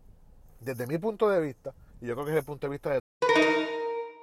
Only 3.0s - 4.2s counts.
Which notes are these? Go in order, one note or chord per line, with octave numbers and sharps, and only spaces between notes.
B4
A#4
D#4
A#4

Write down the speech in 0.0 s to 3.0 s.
desde mi punto de vista, y yo creo que es el punto de vista de